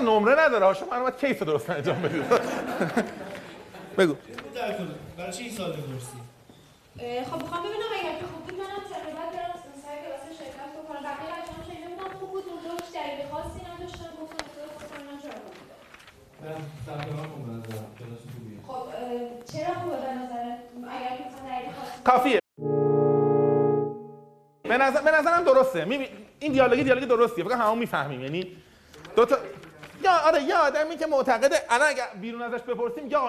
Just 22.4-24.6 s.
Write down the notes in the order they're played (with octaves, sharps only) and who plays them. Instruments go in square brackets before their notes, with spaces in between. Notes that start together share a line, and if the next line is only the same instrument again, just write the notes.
[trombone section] A#2 D3 G#4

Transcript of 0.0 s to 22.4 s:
نمره نداره شما من باید کیف درست انجام بدید. بگو. چی خب بخوام ببینم اگر که خوب بود منم تقریبا برم سر کلاس شرکت بکنم. بقیه بچه‌ها شنیده خوب بود اونجا هیچ خاصی گفتم خب من چرا من سرکار خوب نظرم کلاس خوبیه خب چرا خوبه به نظرت اگر کافیه.